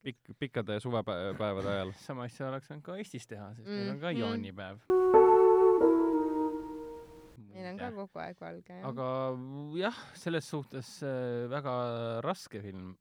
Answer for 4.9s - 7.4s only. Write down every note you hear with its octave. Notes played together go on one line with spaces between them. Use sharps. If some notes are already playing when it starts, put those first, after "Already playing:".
Already playing: F#4
A4
E4 A#4
D#4